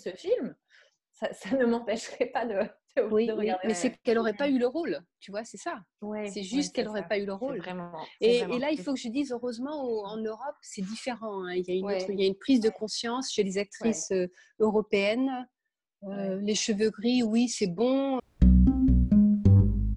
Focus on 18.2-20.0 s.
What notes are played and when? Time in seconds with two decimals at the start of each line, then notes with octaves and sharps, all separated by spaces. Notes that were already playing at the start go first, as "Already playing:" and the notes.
18.42 B1
18.67 C4
18.88 B1
19.11 G#3
19.45 G2
19.59 G#1